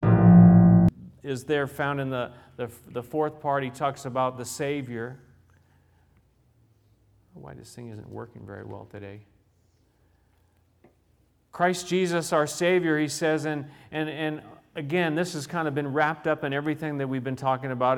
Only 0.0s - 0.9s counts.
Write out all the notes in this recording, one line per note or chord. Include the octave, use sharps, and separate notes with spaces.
A1 A#2 F3 F#3